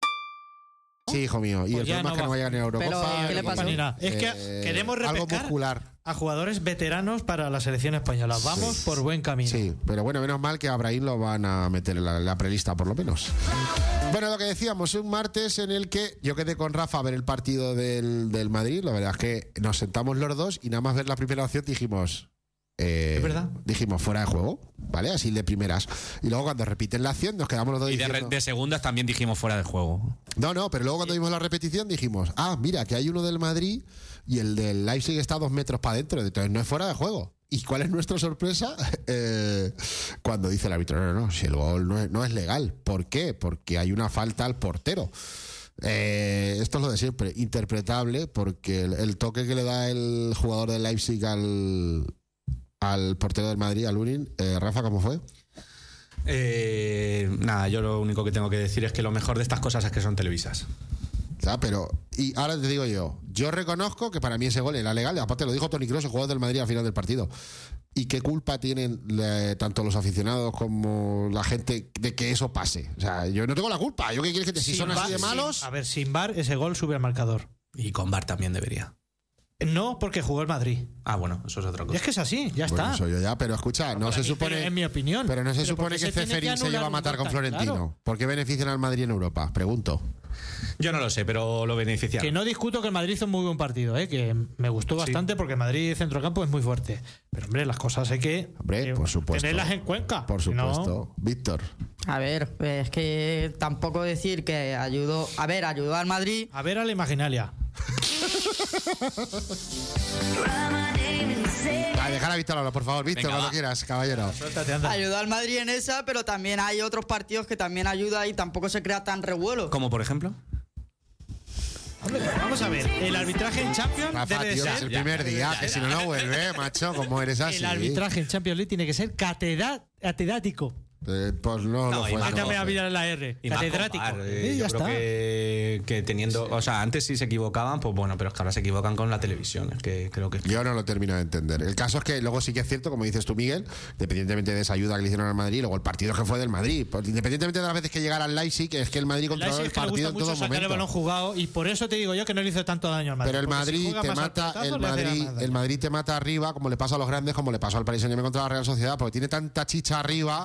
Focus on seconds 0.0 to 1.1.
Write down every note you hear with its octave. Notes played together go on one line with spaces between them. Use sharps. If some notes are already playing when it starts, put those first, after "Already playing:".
D6